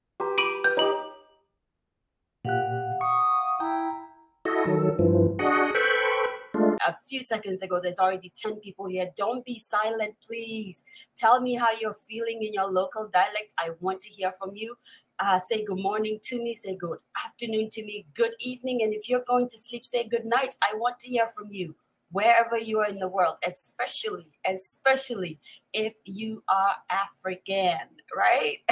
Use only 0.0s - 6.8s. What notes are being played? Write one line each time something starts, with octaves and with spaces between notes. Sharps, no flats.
F#4 G4 B4 A#5
F4 B5 D6 D7 D#7 F#7
B4 G5 G6
D#4 F4 G4 C#5 F#7
A#2 G4 F5 F#5 F#6
C#6 D#6
E4 G5 A#5
E4 F#4 A4 D#5
D#3 F#3 A4
G2 E3 F3
D4 F#4 G#4 D#5 F#5
A4 B4 C5 G5 B5 C#6
G#3 A3 D4 F4